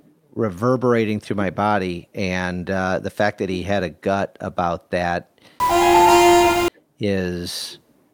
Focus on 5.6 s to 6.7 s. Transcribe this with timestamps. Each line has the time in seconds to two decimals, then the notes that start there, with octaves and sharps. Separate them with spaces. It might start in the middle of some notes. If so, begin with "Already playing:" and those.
Already playing: B5
5.69 F4 G5
5.82 G#5
5.94 A5
6.07 F4 A#5
6.44 F4 F5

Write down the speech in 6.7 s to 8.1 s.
is,